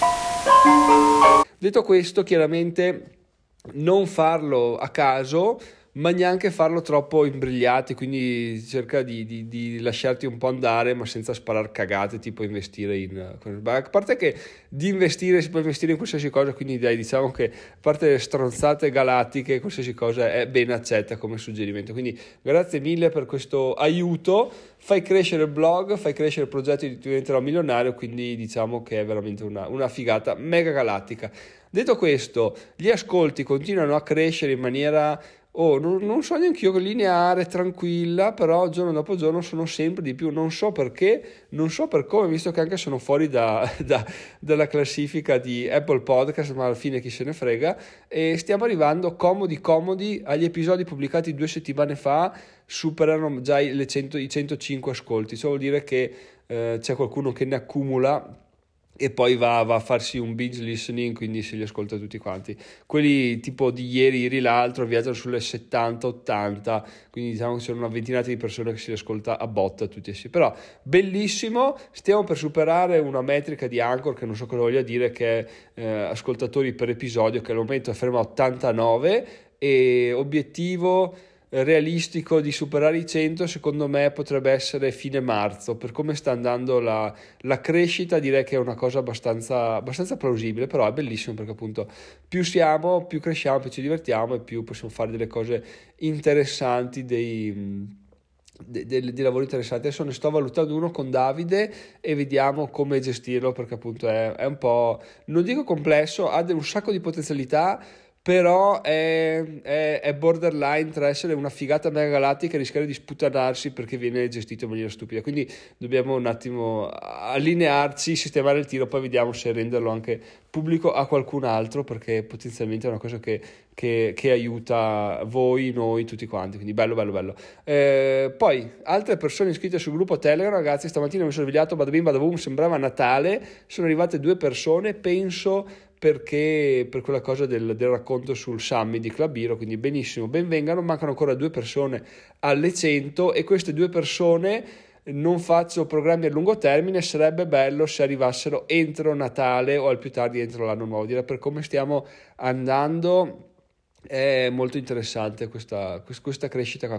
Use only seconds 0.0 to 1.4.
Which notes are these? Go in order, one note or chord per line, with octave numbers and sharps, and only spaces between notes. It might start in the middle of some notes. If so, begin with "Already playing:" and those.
F5 B5
C#5 D5 B5 C6
D4 F#5 A#5
A4 A#5 E6
G#4 C#5 D#5 G5 G#5 C#6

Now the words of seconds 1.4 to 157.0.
Detto questo, chiaramente non farlo a caso, ma neanche farlo troppo imbrigliati, quindi cerca di, di, di, lasciarti un po' andare, ma senza sparare cagate, tipo investire in... A parte che di investire si può investire in qualsiasi cosa, quindi dai, diciamo che a parte le stronzate galattiche, qualsiasi cosa è ben accetta come suggerimento. Quindi grazie mille per questo aiuto, fai crescere il blog, fai crescere il progetto di diventerò milionario, quindi diciamo che è veramente una, una figata mega galattica. Detto questo, gli ascolti continuano a crescere in maniera oh, non, non so neanche io lineare, tranquilla, però giorno dopo giorno sono sempre di più. Non so perché, non so per come, visto che anche sono fuori da, da, dalla classifica di Apple Podcast, ma alla fine chi se ne frega. E stiamo arrivando comodi, comodi agli episodi pubblicati due settimane fa. Superano già i, 100, i 105 ascolti, ciò vuol dire che eh, c'è qualcuno che ne accumula e poi va, va, a farsi un binge listening, quindi se li ascolta tutti quanti. Quelli tipo di ieri, ieri l'altro, viaggiano sulle 70-80, quindi diciamo che sono una ventina di persone che si ascolta a botta tutti assieme. Però bellissimo, stiamo per superare una metrica di Anchor che non so cosa voglia dire, che è eh, ascoltatori per episodio, che al momento è fermo a 89 e obiettivo realistico di superare i 100 secondo me potrebbe essere fine marzo per come sta andando la, la crescita direi che è una cosa abbastanza, abbastanza, plausibile però è bellissimo perché appunto più siamo più cresciamo più ci divertiamo e più possiamo fare delle cose interessanti dei dei, dei, dei, lavori interessanti. Adesso ne sto valutando uno con Davide e vediamo come gestirlo perché appunto è, è un po', non dico complesso, ha un sacco di potenzialità, però è, è, è, borderline tra essere una figata mega galattica e rischiare di sputtanarsi perché viene gestito in maniera stupida. Quindi dobbiamo un attimo allinearci, sistemare il tiro, poi vediamo se renderlo anche pubblico a qualcun altro perché potenzialmente è una cosa che, che, che aiuta voi, noi, tutti quanti. Quindi bello, bello, bello. Eh, poi altre persone iscritte sul gruppo Telegram, ragazzi, stamattina mi sono svegliato, badabim, badabum, sembrava Natale, sono arrivate due persone, penso perché per quella cosa del, del, racconto sul summit di Clubiro, quindi benissimo, benvengano, mancano ancora due persone alle 100 e queste due persone non faccio programmi a lungo termine, sarebbe bello se arrivassero entro Natale o al più tardi entro l'anno nuovo, direi per come stiamo andando è molto interessante questa, questa, crescita qua.